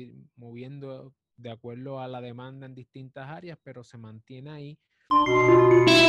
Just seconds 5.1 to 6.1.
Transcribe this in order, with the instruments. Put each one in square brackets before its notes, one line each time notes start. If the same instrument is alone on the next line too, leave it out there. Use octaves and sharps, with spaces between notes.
[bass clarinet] D4 [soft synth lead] C6
[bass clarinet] B2 [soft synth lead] C7
[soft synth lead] F4
C#7
[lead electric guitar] E4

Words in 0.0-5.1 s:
moviendo de acuerdo a la demanda en distintas áreas, pero se mantiene ahí.